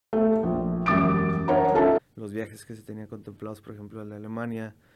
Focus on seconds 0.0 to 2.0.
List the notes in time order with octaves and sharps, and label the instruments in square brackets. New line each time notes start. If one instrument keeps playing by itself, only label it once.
[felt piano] A3
A#1
E1 F#2 G3 D6 A6 D7
D4 A#4 C#5 F#5 A#5
C#4 D#4 F4 A4 E5 A5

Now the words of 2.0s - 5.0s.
Los viajes que se tenían contemplados, por ejemplo, a la Alemania,